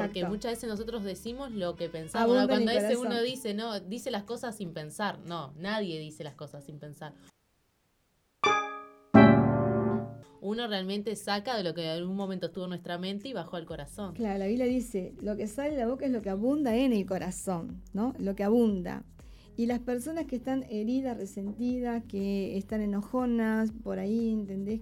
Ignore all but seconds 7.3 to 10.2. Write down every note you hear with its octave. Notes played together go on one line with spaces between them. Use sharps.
G#4 D6
D2 G2 A#2 C#4 E5 G5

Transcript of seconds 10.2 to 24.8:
Uno realmente saca de lo que en algún momento estuvo en nuestra mente y bajó al corazón. Claro, la Biblia dice, lo que sale de la boca es lo que abunda en el corazón, ¿no? Lo que abunda. Y las personas que están heridas, resentidas, que están enojonas, por ahí, ¿entendés?